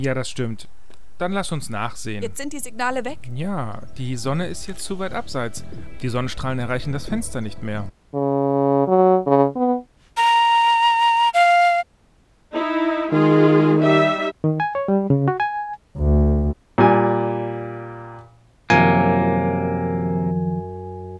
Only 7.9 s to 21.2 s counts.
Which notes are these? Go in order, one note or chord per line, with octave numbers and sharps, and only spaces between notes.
C#3
F#3
C#3
B3
A#5
F5
D#4 E4
D#3 G#3 F4 G#4
G3 D#4 E5
D#3
G#5
C#5
G3
C#3
F#4
G#5
D2
A#2 G3 G#5
F#2 C3 D#3 F3 A#3 G#5